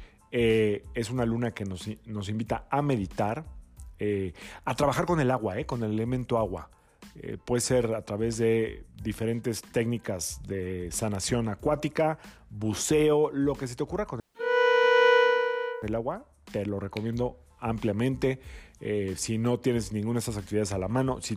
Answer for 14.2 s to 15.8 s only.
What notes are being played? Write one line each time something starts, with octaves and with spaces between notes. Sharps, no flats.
A#4 B4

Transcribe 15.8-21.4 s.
el agua, te lo recomiendo ampliamente. Eh, si no tienes ninguna de estas actividades a la mano, si